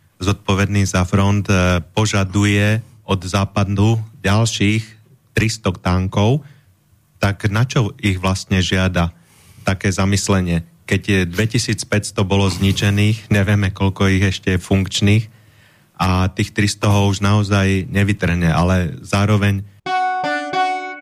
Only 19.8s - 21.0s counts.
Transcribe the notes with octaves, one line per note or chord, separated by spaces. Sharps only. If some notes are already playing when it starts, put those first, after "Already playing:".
F#4
D4
F#4